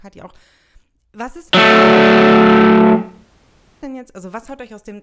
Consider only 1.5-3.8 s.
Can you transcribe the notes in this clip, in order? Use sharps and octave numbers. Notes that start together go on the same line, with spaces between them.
F#3 A3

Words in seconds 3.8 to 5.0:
denn jetzt, also was hat euch aus dem